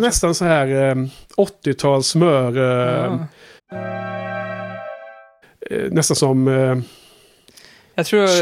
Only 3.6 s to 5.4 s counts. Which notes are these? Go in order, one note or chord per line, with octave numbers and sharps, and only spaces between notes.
A2 F#3 C#5 D#5 E5 G5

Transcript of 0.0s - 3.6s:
nästan så här eh, 80-tals smör. Eh, Ja.